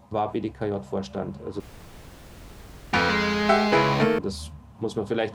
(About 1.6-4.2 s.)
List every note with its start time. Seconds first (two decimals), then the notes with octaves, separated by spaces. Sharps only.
2.94 F2 F4 B4
3.09 G#3
3.49 G4 E5 F#5
3.72 C#2 E4 G#4 B4
3.99 D#3 A3 A#3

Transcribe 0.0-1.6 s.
war BDKJ-Vorstand. Also